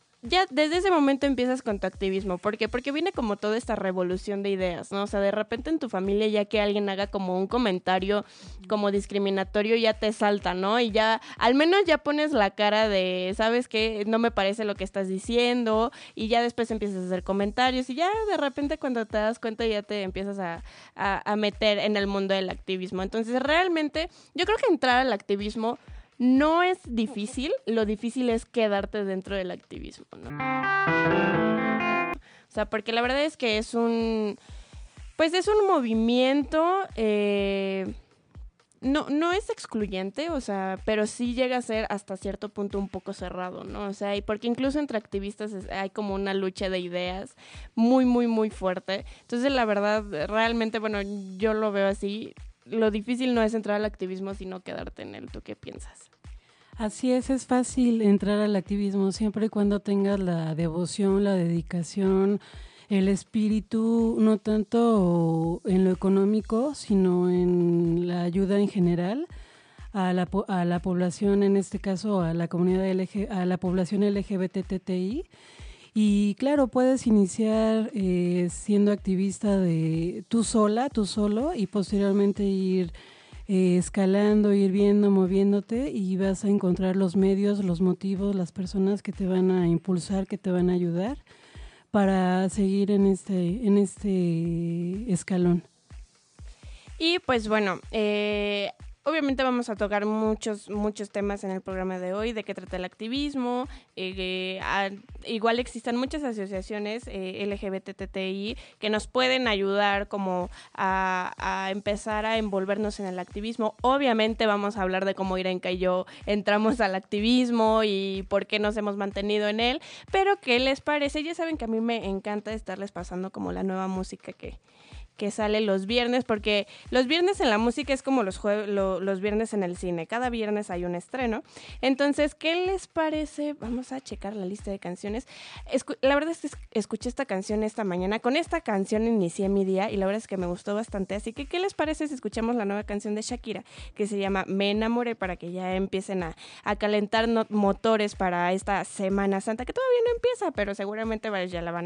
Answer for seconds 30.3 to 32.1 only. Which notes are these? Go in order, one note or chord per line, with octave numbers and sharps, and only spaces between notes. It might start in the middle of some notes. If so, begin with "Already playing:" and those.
Already playing: D3
C4
G4
E3 B4
E3
F3 G3
E3 A3
C4
F4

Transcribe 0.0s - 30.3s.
ya desde ese momento empiezas con tu activismo. ¿Por qué? Porque viene como toda esta revolución de ideas, ¿no? O sea, de repente en tu familia ya que alguien haga como un comentario como discriminatorio ya te salta, ¿no? Y ya, al menos ya pones la cara de, ¿sabes qué? No me parece lo que estás diciendo. Y ya después empiezas a hacer comentarios y ya de repente cuando te das cuenta ya te empiezas a, a, a meter en el mundo del activismo. Entonces realmente yo creo que entrar al activismo no es difícil, lo difícil es quedarte dentro del activismo, ¿no?